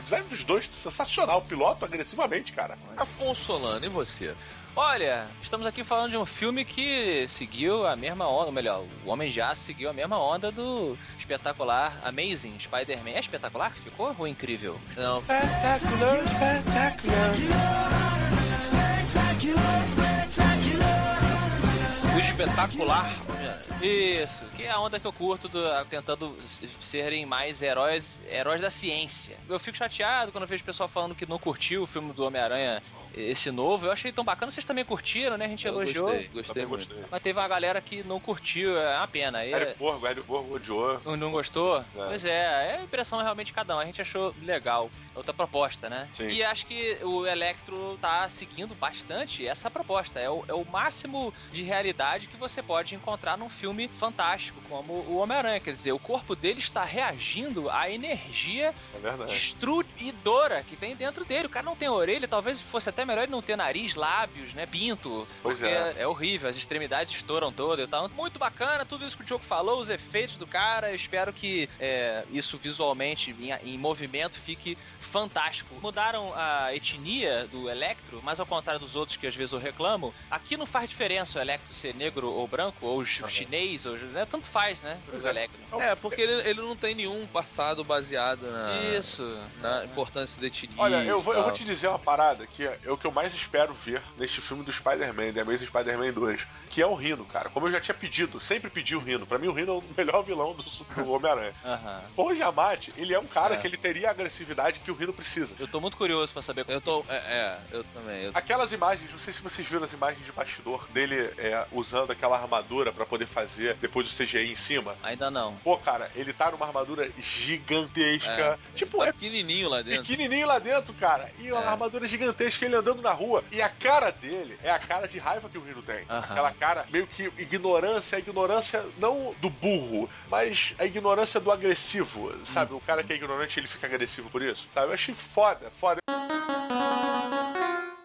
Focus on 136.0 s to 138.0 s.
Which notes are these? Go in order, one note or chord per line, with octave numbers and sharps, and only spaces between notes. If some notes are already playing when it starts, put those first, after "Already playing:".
C#4
D#4
C#4
B3
C#4
B3
C#4
B3
C#4
F#4
F4